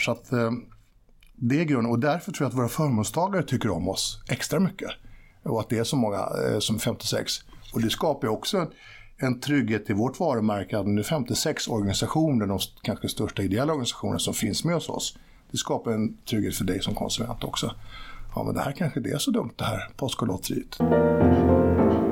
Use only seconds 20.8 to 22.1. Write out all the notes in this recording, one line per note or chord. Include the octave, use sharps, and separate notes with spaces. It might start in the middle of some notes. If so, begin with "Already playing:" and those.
Already playing: E2 E3 A#3
A#4 D5
F1 E2 C3 F3
A4 C5
A1 A2 G3 A#3 A4 C5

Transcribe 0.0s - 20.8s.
Så att, eh, det är grunden och därför tror jag att våra förmånstagare tycker om oss extra mycket. Och att det är så många eh, som 56. Och det skapar ju också en, en trygghet i vårt varumärke att nu 56 organisationer, de kanske största ideella organisationerna som finns med hos oss. Det skapar en trygghet för dig som konsument också ja men det här kanske det är så dumt det här Postkodlotteriet.